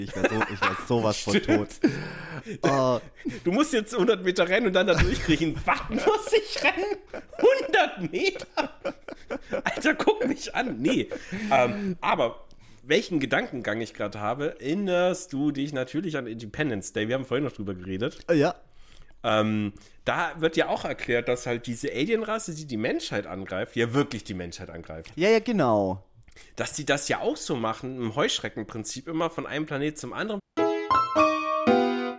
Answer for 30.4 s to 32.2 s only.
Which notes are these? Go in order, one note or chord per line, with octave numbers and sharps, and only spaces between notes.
E4 G#4
C6 E6
D#4 D#5 C#6 D6 D#7
B3 F4 G4